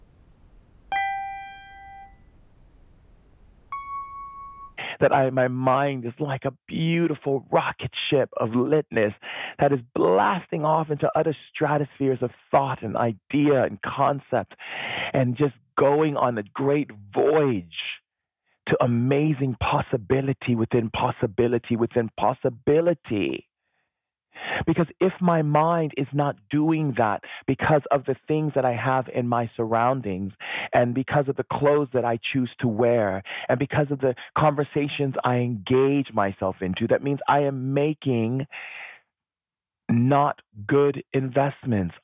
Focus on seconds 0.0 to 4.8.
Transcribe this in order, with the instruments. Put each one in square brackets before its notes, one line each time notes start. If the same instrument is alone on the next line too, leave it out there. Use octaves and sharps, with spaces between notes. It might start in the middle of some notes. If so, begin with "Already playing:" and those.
[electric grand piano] G5 B6
[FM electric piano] C#6